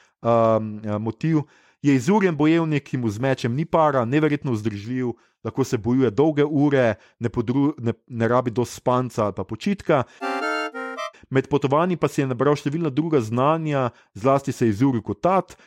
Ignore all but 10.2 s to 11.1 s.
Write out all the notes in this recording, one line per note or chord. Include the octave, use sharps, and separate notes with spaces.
C4 C#4 G4 F5 A5
D#4 A4 F5 F6
C4 A#4
D#5 E5 C6 D6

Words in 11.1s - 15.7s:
Med potovanji pa si je nabral številna druga znanja, zlasti se je izuril kot tat,